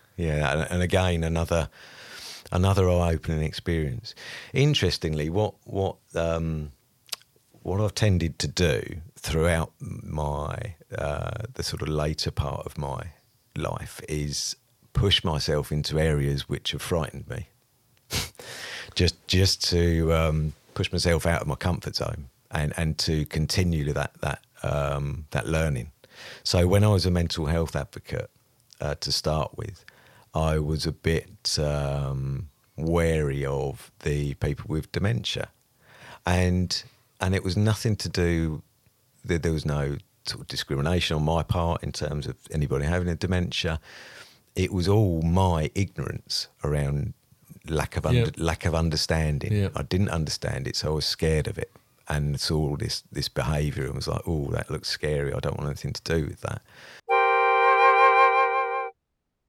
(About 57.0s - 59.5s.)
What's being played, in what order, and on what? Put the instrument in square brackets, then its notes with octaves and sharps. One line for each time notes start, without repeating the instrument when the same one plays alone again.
[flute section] G4 A#4 C5 G5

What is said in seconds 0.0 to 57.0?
Yeah, and again another another eye-opening experience. Interestingly, what what um, what I've tended to do throughout my uh, the sort of later part of my life is push myself into areas which have frightened me, just just to um, push myself out of my comfort zone and and to continue that that um, that learning. So when I was a mental health advocate uh, to start with, I was a bit um, wary of the people with dementia, and and it was nothing to do. There, there was no sort of discrimination on my part in terms of anybody having a dementia. It was all my ignorance around lack of under, Yeah. lack of understanding. Yeah. I didn't understand it, so I was scared of it, and saw all this this behaviour and was like, "Oh, that looks scary. I don't want anything to do with that."